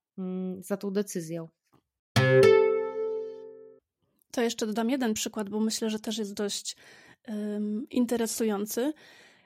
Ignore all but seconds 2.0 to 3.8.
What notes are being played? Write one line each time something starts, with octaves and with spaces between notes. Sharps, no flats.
C3
A4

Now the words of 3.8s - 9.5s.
To jeszcze dodam jeden przykład, bo myślę, że też jest dość um, interesujący.